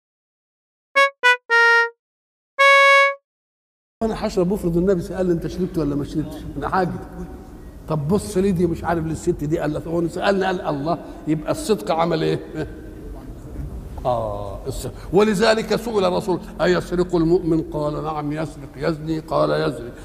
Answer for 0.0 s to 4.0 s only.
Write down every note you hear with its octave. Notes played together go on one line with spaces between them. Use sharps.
C#5
B4
A#4
C#5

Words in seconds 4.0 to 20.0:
أنا هشرب افرض النبي سأل أنت شربت ولا ما شربتش؟ أنا عاجد طب بص لي دي مش عارف للست دي قال هو سألني قال الله يبقى الصدق عمل إيه؟ آه. ولذلك سئل الرسول أيسرق المؤمن؟ قال نعم يسرق. يزني؟ قال يزني.